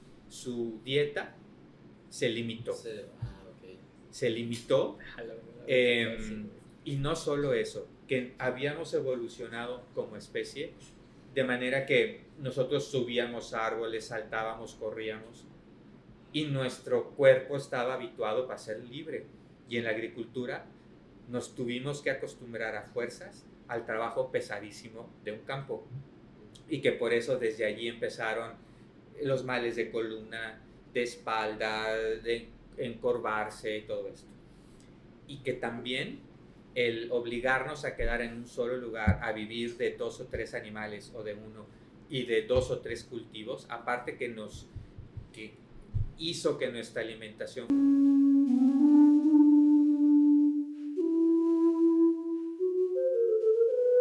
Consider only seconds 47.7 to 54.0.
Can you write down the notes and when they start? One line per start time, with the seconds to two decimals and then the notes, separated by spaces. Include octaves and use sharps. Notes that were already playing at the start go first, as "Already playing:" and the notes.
Already playing: C#4
48.46 B3
48.58 C4
48.68 C#4
48.79 D4
49.23 D#4
49.34 D4
50.96 F#4
51.01 E4
52.59 F#4
52.77 F#4
52.95 C5
53.13 A#4
53.27 A4
53.40 A4
53.54 A#4
53.68 C5
53.71 B4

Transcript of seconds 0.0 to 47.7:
su dieta se limitó. Sí. Ah. Se limitó Em, y no solo eso, que habíamos evolucionado como especie de manera que nosotros subíamos árboles, saltábamos, corríamos y nuestro cuerpo estaba habituado para ser libre. Y en la agricultura nos tuvimos que acostumbrar a fuerzas al trabajo pesadísimo de un campo. Y que por eso desde allí empezaron los males de columna, de espalda, de encorvarse y todo esto y que también el obligarnos a quedar en un solo lugar, a vivir de dos o tres animales o de uno y de dos o tres cultivos, aparte que nos que hizo que nuestra alimentación